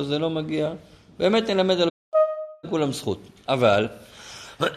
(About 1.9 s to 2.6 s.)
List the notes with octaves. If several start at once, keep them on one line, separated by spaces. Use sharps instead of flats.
D#5